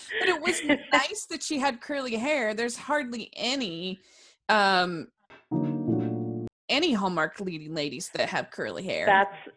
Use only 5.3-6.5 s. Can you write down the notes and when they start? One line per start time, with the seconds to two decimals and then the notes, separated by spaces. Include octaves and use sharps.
5.51 D3 F#3 A#3 D#4
5.87 A#2 F#3 A3 D4 F#4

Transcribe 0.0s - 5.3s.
but it was nice that she had curly hair. There's hardly any um